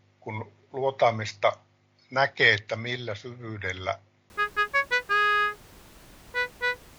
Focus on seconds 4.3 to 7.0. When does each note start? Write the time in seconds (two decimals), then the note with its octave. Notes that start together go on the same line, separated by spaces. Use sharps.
4.38 G#4
4.57 G#4
4.74 C#5
4.92 B4
5.10 G#4
6.35 B4
6.62 B4